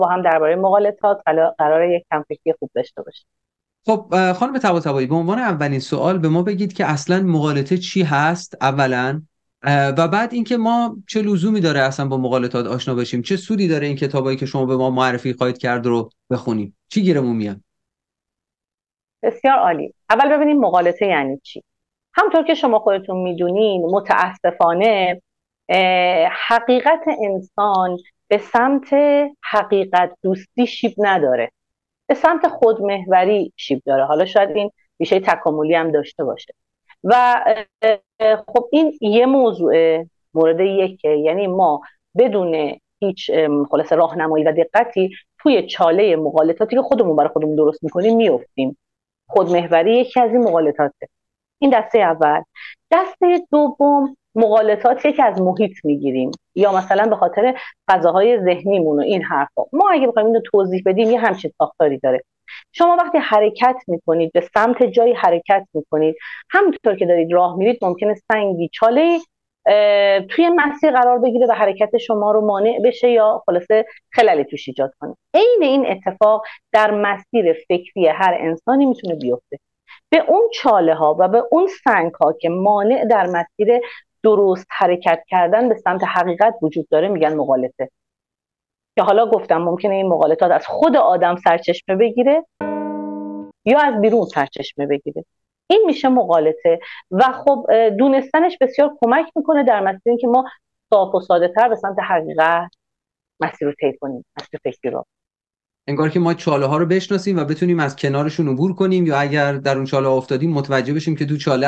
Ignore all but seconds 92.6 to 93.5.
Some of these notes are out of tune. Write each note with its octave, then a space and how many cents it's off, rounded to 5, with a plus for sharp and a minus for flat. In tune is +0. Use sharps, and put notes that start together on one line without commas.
G#3 +0 D4 +40 B4 +0